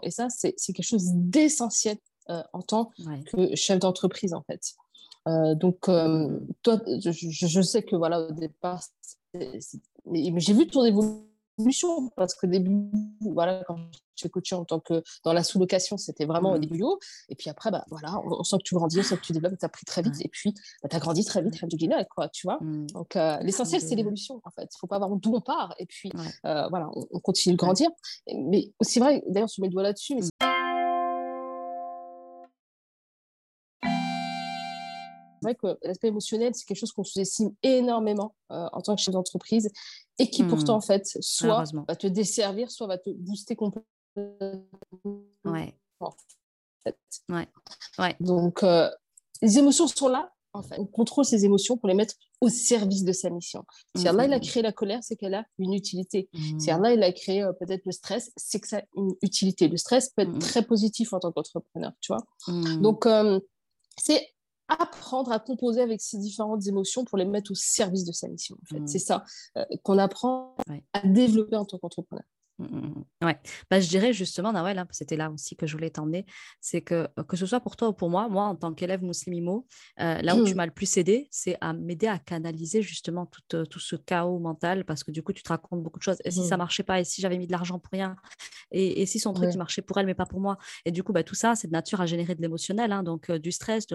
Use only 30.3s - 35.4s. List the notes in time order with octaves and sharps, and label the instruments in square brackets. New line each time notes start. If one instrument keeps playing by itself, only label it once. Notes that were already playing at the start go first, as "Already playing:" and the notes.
[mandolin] C4 F4
[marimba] F3 G#3 B3 [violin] F5 G5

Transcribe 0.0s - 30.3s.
Et ça, c'est quelque chose d'essentiel en tant que chef d'entreprise, en fait. donc, toi, je, sais que voilà, au départ, j'ai vu ton évolution parce qu'au début, voilà, quand tu es coaché en tant que dans la sous-location, c'était vraiment au mmh. début Et puis après, bah, voilà, on, sent que tu grandis, on sent que tu développes, tu as pris très vite. Et puis, bah, tu as grandi très vite, Alhamdoulilah, quoi, tu vois. Mmh. Donc, euh, l'essentiel, c'est l'évolution, en fait. Il ne faut pas avoir d'où on part. Et puis, euh, voilà, on, continue de grandir. Mais c'est vrai, d'ailleurs, je mets le doigt là-dessus, mais c'est mmh.